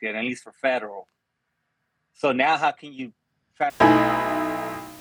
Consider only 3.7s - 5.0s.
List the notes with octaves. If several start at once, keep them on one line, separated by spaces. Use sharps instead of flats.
B1 A3 D#4 E4 G#5